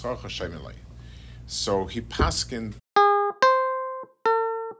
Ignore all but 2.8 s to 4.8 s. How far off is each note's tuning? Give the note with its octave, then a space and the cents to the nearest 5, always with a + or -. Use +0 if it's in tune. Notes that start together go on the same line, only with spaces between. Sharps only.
G#4 -35
C5 -5
A4 +45